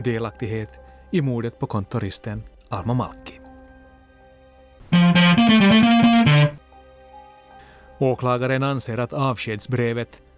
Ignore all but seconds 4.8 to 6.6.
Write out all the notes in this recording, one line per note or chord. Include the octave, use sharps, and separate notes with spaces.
F3
F3
A#3
A3
G3
A3
A#3
A#3
D3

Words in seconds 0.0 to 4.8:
delaktighet i mordet på kontoristen Alma Malki.